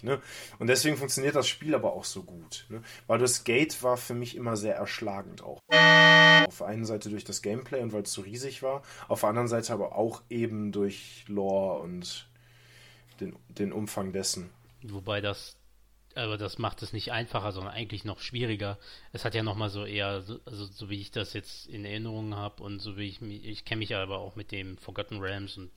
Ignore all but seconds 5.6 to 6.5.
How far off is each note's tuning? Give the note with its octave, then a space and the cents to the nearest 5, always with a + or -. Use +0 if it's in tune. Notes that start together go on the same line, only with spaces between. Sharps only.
E3 +0 D4 +0 D#5 +0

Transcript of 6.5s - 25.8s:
Auf der einen Seite durch das Gameplay und weil es so riesig war, auf der anderen Seite aber auch eben durch Lore und den, den Umfang dessen. Wobei das aber das macht es nicht einfacher, sondern eigentlich noch schwieriger. Es hat ja nochmal so eher, also so wie ich das jetzt in Erinnerung habe und so wie ich mich, ich kenne mich aber auch mit dem Forgotten Realms und